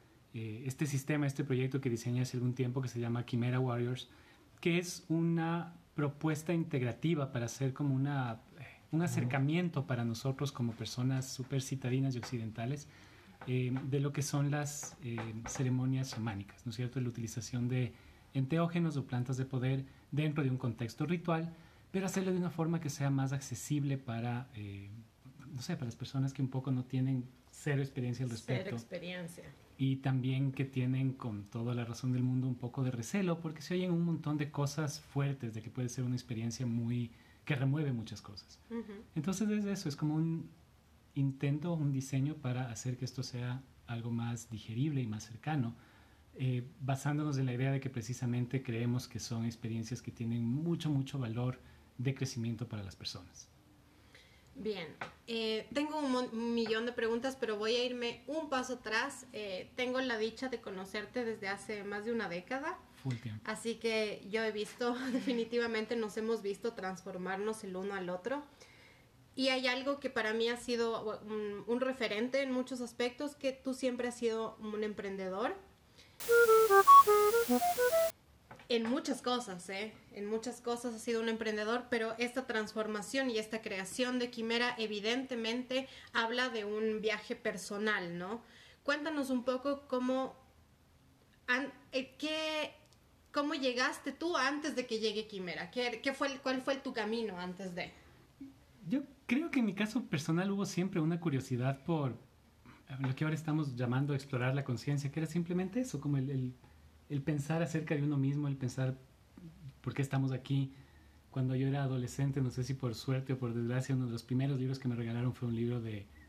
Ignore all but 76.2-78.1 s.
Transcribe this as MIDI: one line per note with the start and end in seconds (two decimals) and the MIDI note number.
76.28 76.47 70
76.47 76.66 69
76.69 76.80 67
76.87 77.00 85
77.07 77.30 68
77.32 77.42 70
77.48 77.57 59
77.60 77.71 77
77.77 77.90 71
77.91 78.06 76